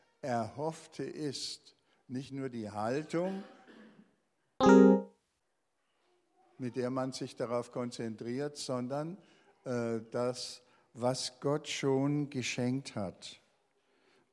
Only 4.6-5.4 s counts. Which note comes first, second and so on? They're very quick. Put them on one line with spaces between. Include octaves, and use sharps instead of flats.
C4 G#4 G3 A#4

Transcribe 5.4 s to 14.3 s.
mit der man sich darauf konzentriert, sondern äh, das, was Gott schon geschenkt hat.